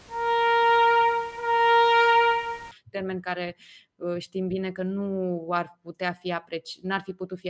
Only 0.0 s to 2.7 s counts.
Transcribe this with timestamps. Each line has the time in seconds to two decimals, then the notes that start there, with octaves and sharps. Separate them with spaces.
0.11 A#4
1.38 A#4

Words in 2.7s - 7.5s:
termen care Uh, știm bine că nu ar putea fi apreci- n-ar fi putut fi